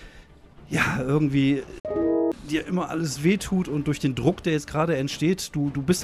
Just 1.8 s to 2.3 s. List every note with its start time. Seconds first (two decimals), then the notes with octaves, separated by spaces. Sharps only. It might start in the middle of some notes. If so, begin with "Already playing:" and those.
1.85 D#5
1.90 G#4
1.96 E4
2.02 A#4